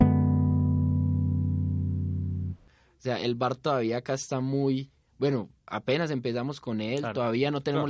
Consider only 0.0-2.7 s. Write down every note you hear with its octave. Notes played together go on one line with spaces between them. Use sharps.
F#2 D3 G#3 B3